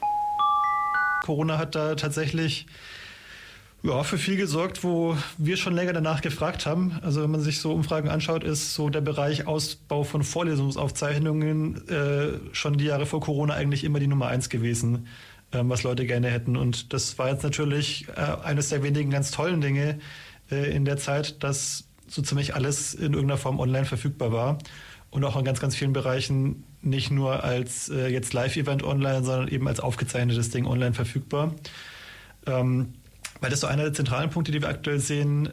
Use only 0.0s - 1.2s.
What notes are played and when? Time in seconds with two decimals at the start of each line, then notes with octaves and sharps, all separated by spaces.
0.02 G#5
0.39 D6
0.64 B6
0.94 F#6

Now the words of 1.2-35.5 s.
Corona hat da tatsächlich ja, für viel gesorgt, wo wir schon länger danach gefragt haben. Also wenn man sich so Umfragen anschaut, ist so der Bereich Ausbau von Vorlesungsaufzeichnungen äh, schon die Jahre vor Corona eigentlich immer die Nummer eins gewesen, ähm, was Leute gerne hätten. Und das war jetzt natürlich äh, eines der wenigen ganz tollen Dinge äh, in der Zeit, dass so ziemlich alles in irgendeiner Form online verfügbar war. Und auch in ganz, ganz vielen Bereichen nicht nur als äh, jetzt Live-Event online, sondern eben als aufgezeichnetes Ding online verfügbar. Ähm, weil das ist so einer der zentralen Punkte, die wir aktuell sehen.